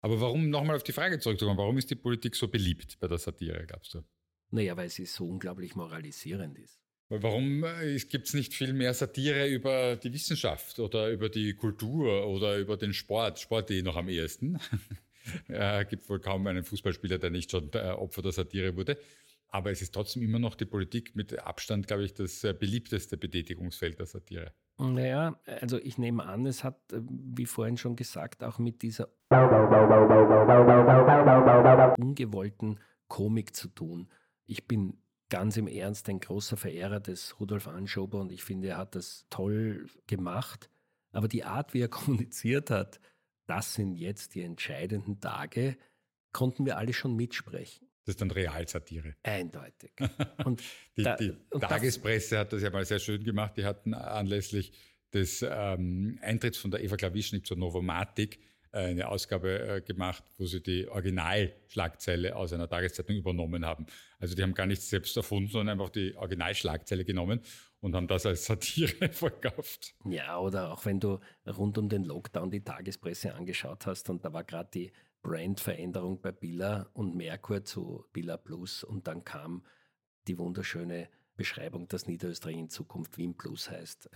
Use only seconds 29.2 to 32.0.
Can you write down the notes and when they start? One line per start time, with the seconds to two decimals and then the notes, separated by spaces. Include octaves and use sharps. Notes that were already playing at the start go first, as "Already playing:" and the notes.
29.31 C3
29.51 A2
29.71 A2
29.89 A2
30.09 A2
30.30 A2
30.48 B2
30.67 B2
30.87 C3
31.07 D3
31.26 C3
31.46 B2
31.64 C3
31.78 C3